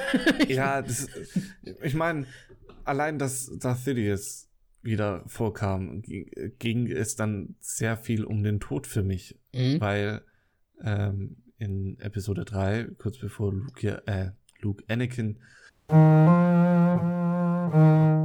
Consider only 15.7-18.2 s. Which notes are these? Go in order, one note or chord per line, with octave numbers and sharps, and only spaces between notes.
D#3
F3
F3
D#3